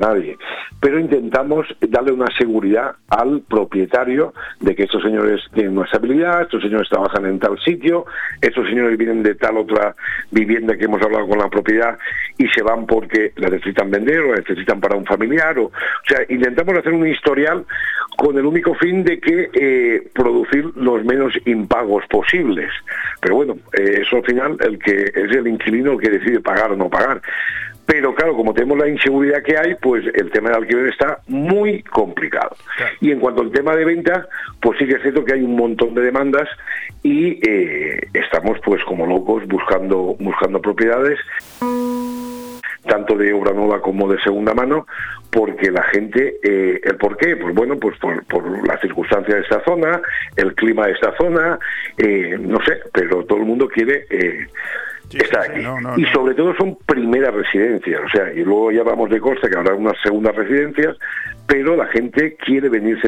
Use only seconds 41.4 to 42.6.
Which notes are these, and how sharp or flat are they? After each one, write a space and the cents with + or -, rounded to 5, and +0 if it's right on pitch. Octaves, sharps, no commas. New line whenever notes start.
B3 -15